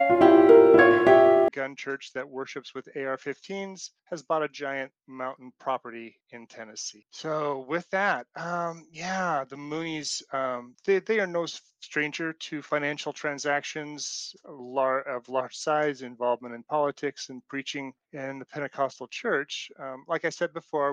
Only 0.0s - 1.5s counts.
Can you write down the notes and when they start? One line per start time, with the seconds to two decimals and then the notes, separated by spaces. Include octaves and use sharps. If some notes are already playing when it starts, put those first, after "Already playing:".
Already playing: C#4 F5
0.10 F4
0.21 E4 G4
0.49 A#4
0.74 E4
0.78 F4 C#5
1.07 G4 E5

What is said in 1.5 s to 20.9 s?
gun church that worships with AR-15s has bought a giant mountain property in Tennessee. So with that, um, yeah, the Moonies um, they, they are no stranger to financial financial transactions of large size, involvement in politics and preaching in the Pentecostal church. Um, like I said before,